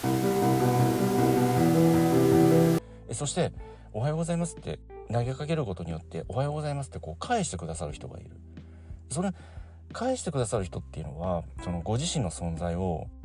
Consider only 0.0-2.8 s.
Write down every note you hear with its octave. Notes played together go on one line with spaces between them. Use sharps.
C2
G3
C2
B2
C2
G3
C2
B2
E2
E3
E2
C3
E2
E3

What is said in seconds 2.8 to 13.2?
そして「おはようございます」って投げかけることによって「おはようございます」ってこう返してくださる人がいる。それ返してくださる人っていうのはそのご自身の存在を